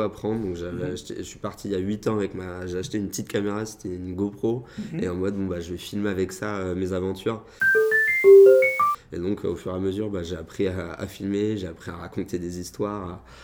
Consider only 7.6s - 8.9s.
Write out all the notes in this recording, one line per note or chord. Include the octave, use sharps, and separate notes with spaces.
G6
A4
A6
C7
G4
C5
C#7
D6